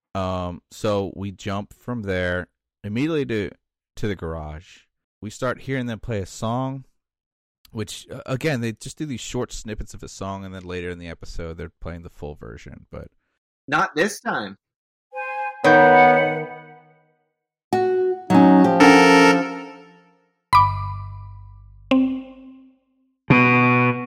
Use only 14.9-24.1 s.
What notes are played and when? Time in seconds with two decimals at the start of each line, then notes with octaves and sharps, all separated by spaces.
15.13 C5 G#5
15.64 D#3 B3 B4 C#5 F#5 G6
17.73 F#4
18.30 F#3 C#4 D#4
18.64 F3 G4
18.80 C#4 D4 A4 A#4 F#5
20.53 G1 B5 D6
21.91 C4
23.30 B2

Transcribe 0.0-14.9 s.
Um, so we jump from there immediately to to the garage. We start hearing them play a song, which uh, again they just do these short snippets of a song, and then later in the episode they're playing the full version. But Not this time.